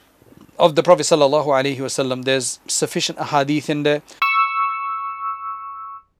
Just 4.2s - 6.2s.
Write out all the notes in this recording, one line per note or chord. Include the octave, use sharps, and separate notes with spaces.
C#6 E6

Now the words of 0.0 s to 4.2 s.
of the Prophet sallallahu alaihi wasallam, there's sufficient ahadith in there.